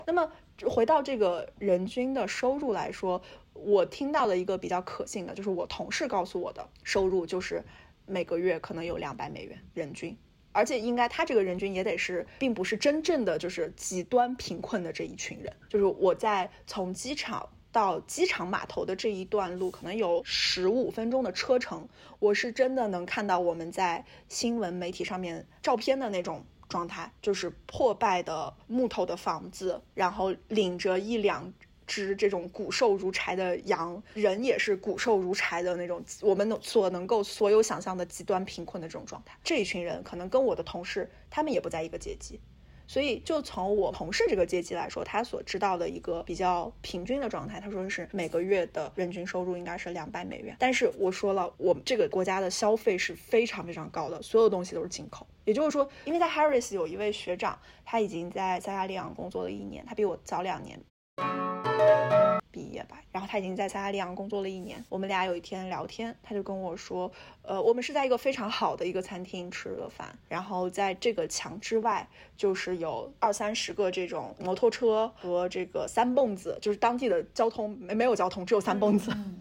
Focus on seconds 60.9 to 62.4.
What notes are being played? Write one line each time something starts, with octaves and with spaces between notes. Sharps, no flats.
F#3 A3 C#4 C#5
B2 A4
D#5
C#5
F#3 A3 D#5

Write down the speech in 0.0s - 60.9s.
那么回到这个人均的收入来说，我听到的一个比较可信的，就是我同事告诉我的收入就是每个月可能有两百美元人均，而且应该他这个人均也得是，并不是真正的就是极端贫困的这一群人。就是我在从机场到机场码头的这一段路，可能有十五分钟的车程，我是真的能看到我们在新闻媒体上面照片的那种。状态就是破败的木头的房子，然后领着一两只这种骨瘦如柴的羊，人也是骨瘦如柴的那种，我们能所能够所有想象的极端贫困的这种状态。这一群人可能跟我的同事，他们也不在一个阶级。所以，就从我同事这个阶级来说，他所知道的一个比较平均的状态，他说是每个月的人均收入应该是两百美元。但是我说了，我们这个国家的消费是非常非常高的，所有东西都是进口。也就是说，因为在 Harris 有一位学长，他已经在塞拉利昂工作了一年，他比我早两年。